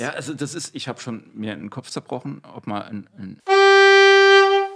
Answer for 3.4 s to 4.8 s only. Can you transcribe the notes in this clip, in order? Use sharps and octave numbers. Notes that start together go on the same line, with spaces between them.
G4